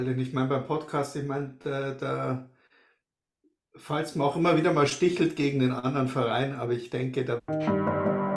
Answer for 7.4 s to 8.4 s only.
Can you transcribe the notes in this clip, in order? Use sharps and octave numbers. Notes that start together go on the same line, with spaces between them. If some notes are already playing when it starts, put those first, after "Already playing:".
D#3
G2
G1
G1